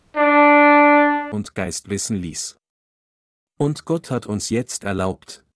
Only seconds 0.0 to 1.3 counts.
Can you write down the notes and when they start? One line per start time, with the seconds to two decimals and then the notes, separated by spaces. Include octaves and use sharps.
0.16 D4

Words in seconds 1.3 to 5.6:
und Geist wissen ließ. Und Gott hat uns jetzt erlaubt,